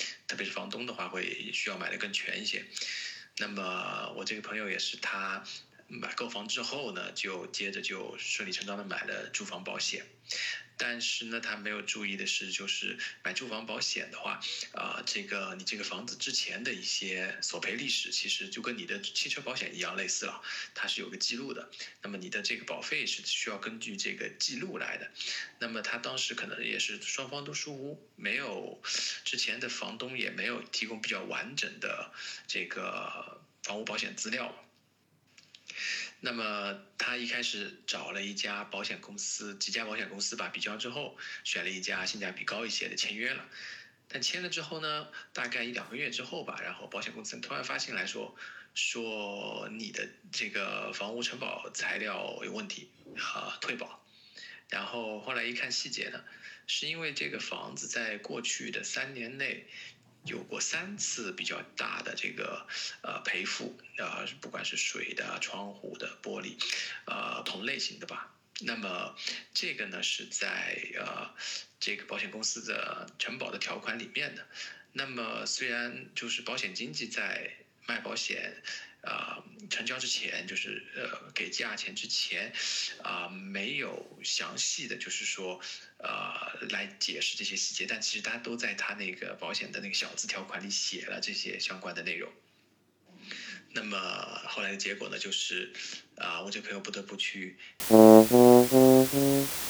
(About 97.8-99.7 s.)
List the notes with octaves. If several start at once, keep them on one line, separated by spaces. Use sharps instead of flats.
A2
B2
C3
C#3